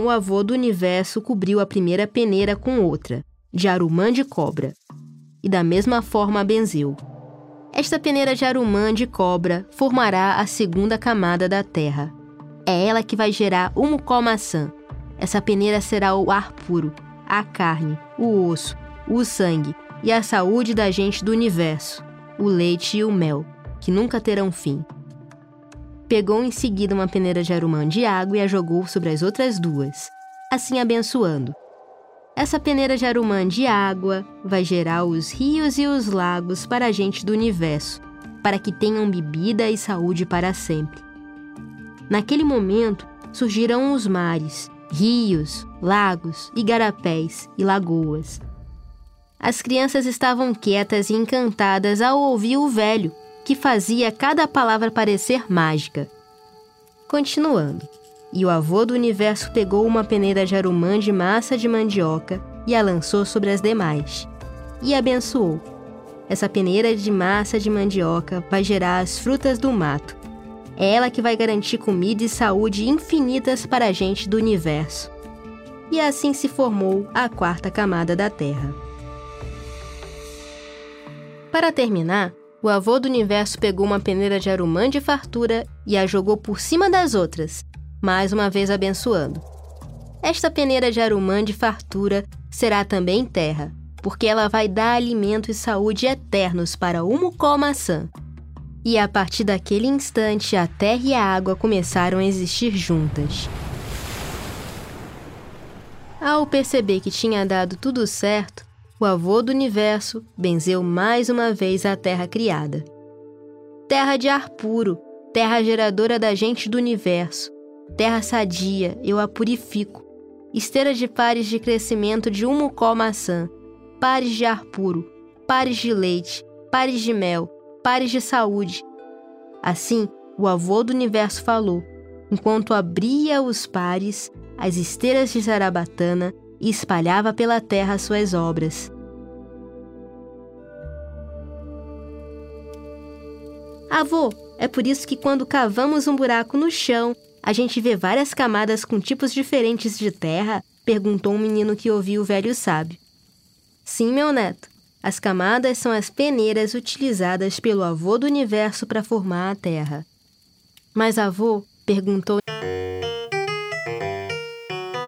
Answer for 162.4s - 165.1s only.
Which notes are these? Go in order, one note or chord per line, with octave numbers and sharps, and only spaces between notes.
A3
F#2
A#3
G4
G#4
E5
A#2
G2
A#4
F#3
B3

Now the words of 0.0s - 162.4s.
o avô do universo cobriu a primeira peneira com outra, de arumã de cobra, e da mesma forma benzeu. Esta peneira de arumã de cobra formará a segunda camada da terra. É ela que vai gerar o mucó-maçã. Essa peneira será o ar puro, a carne, o osso, o sangue e a saúde da gente do universo, o leite e o mel, que nunca terão fim. Pegou em seguida uma peneira de arumã de água e a jogou sobre as outras duas, assim abençoando. Essa peneira de arumã de água vai gerar os rios e os lagos para a gente do universo, para que tenham bebida e saúde para sempre. Naquele momento surgiram os mares, rios, lagos, igarapés e lagoas. As crianças estavam quietas e encantadas ao ouvir o velho, que fazia cada palavra parecer mágica. Continuando. E o avô do universo pegou uma peneira de arumã de massa de mandioca e a lançou sobre as demais. E abençoou. Essa peneira de massa de mandioca vai gerar as frutas do mato. É ela que vai garantir comida e saúde infinitas para a gente do universo. E assim se formou a quarta camada da Terra. Para terminar, o avô do universo pegou uma peneira de arumã de fartura e a jogou por cima das outras, mais uma vez abençoando. Esta peneira de arumã de fartura será também terra, porque ela vai dar alimento e saúde eternos para o mucó maçã. E a partir daquele instante, a terra e a água começaram a existir juntas. Ao perceber que tinha dado tudo certo, o avô do universo benzeu mais uma vez a terra criada. Terra de ar puro, terra geradora da gente do universo, terra sadia, eu a purifico. Esteira de pares de crescimento de um mucó maçã, pares de ar puro, pares de leite, pares de mel, pares de saúde. Assim, o avô do universo falou, enquanto abria os pares, as esteiras de Zarabatana e espalhava pela terra suas obras. Avô, é por isso que quando cavamos um buraco no chão, a gente vê várias camadas com tipos diferentes de terra? perguntou um menino que ouviu o velho sábio. Sim, meu neto. As camadas são as peneiras utilizadas pelo avô do universo para formar a Terra. Mas avô, perguntou